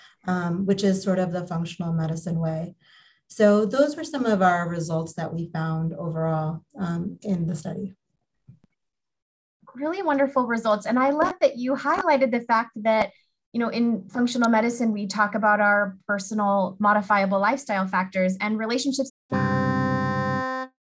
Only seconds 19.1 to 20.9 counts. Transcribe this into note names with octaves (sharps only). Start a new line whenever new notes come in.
C#2 G2 C3 C4